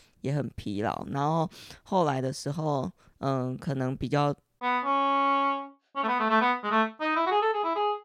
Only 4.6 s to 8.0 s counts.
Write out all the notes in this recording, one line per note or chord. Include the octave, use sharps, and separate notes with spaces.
B3
C#4
C#4
A3
B3
A3
A3
B3
G#3
A3
D#4
E4
F#4
G#4
A4
G#4
E4
G#4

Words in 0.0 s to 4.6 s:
也很疲劳。然后后来的时候，嗯，可能比较